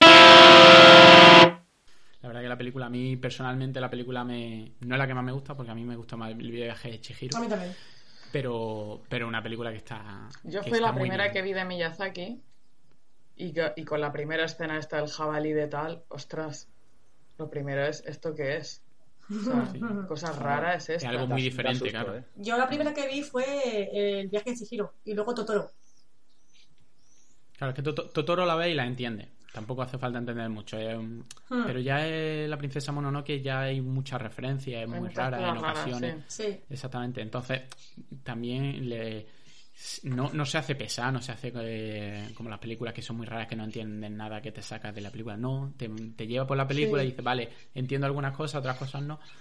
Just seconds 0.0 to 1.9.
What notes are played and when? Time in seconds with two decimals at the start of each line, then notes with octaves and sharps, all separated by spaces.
0.02 F3 E4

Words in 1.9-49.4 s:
La verdad que la película, a mí personalmente la película me, no es la que más me gusta, porque a mí me gusta más el viaje de Chihiro, A mí también. Pero, pero una película que está... Yo que fui está la primera que vi de Miyazaki y, que- y con la primera escena esta del jabalí de tal, ostras, lo primero es esto que es. O sea, Sí. cosa rara es Es esta. algo Da- muy diferente, claro. ¿eh? Yo la primera que vi fue el viaje de Chihiro y luego Totoro. Claro, es que Toto- Totoro la ve y la entiende. Tampoco hace falta entender mucho. es un- Hmm. Pero ya es la princesa Mononoke ya hay muchas referencias, es muy rara en ocasiones. sí. Sí. Exactamente. Entonces, también le no, no se hace pesar, no se hace eh, como las películas que son muy raras que no entienden nada que te sacas de la película. No, te, te lleva por la película Sí. y dices, vale, entiendo algunas cosas, otras cosas no,